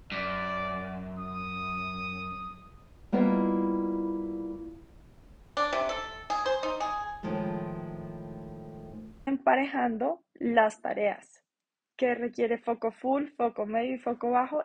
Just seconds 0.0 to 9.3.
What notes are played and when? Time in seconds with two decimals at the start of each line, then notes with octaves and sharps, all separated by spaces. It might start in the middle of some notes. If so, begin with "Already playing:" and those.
0.12 F#2 D5
1.18 D#6
3.12 G3 A#3 B3 E4 F4 D#5
5.57 D4
5.73 C3
5.89 A4
6.30 G#4
6.46 C5
6.63 D#4
6.80 G#4
7.23 A2 D#3 F3 G#3 A3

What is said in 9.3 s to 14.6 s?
emparejando las tareas, que requiere foco full, foco medio y foco bajo